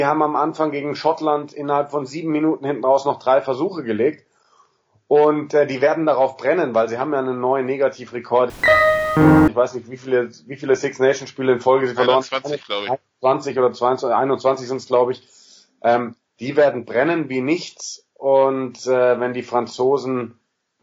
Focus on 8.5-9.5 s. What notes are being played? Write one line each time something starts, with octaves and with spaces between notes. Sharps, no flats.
D#5 A#6 B6
F2 D#3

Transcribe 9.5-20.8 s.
Ich weiß nicht, wie viele, wie viele Six Nation Spiele in Folge sie verloren haben. 21, glaube ich. 20 oder 22, 21 sind es, glaube ich. Ähm, die werden brennen wie nichts. Und äh, wenn die Franzosen